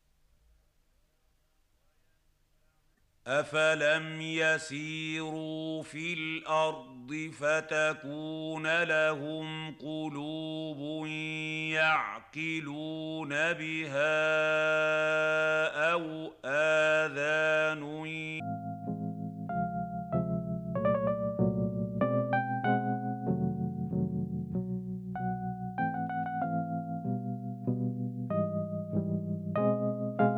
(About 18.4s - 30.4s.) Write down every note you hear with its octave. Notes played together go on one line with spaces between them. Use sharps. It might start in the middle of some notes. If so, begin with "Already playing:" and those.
Already playing: A2 E3 G#3 C4 F5
A2 E3 G#3 C4
D2 C3 F3 G#3 F5
D2 C3 F3 G#3 E5
C2 A#2 F#3 A3 C#5
D5
C#5
D5
C2 A#2 F#3 A3
B2 G#3 C4 D5
G5
B2 G#3 C4 F#5
F2 C3 D#3 F#3 A3
F2 C3 D#3 F#3 A3
C2 B2 F#3
C2 B2 F#3 F#5
G#2 E3 A3 C4 G5
F#5
F#5
F#5
G#2 E3 A3 C4 F5
B2 G3 B3
B2 G3 B3
G#2 E3 G3 D#5
G#2 E3 G3
B2 G#3 C4 D#5
B2 G#3 C4 F5